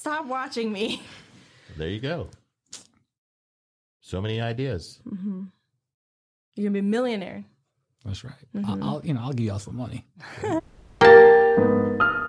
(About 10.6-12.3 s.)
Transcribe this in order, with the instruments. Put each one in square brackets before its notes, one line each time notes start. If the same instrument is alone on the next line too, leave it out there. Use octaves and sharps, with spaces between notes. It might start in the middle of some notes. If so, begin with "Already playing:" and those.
[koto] A#3 A5 [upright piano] G4 A6
[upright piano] G#2 B3
D#6 F6